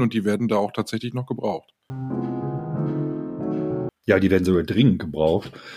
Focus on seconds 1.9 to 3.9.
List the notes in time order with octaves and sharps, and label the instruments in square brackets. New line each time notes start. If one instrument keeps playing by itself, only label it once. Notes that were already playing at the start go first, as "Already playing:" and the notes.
Already playing: [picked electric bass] C3
[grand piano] F3 G#3 B3 E4
[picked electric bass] C#3
D#3
[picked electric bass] D3 [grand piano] F3 A3 C4 D#4
[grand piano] D#3 F#3 A3 C#4
[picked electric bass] C3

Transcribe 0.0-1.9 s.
und die werden da auch tatsächlich noch gebraucht.